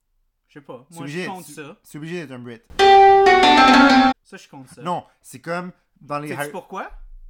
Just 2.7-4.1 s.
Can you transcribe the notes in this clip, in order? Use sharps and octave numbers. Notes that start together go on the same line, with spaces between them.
G4
F#4
D4
C4
C4
C#4
C4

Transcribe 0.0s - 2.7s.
Je sais pas. Moi, obligé- je compte ça. C'est obligé d'être un Brit.